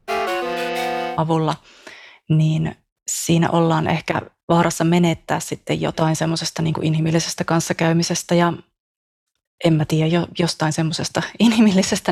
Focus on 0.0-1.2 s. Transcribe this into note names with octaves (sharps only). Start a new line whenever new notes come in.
A3 G4 F5 G#5
F4 C#5 F#5
F3 B3
B4
F#5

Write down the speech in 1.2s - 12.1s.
avulla, niin siinä ollaan ehkä vaarassa menettää sitten jotain semmoisesta niin inhimillisestä kanssakäymisestä ja en mä tiedä, jo, jostain semmoisesta inhimillisestä